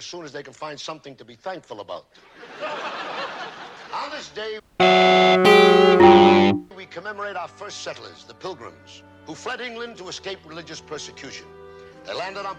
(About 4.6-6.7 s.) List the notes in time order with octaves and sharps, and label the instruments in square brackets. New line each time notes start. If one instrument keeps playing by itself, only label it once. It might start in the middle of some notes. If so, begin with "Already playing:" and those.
[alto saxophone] F#3 [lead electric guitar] E5 F#5
[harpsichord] G#3 [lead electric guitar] G4
[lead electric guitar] G2 [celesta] F4 G5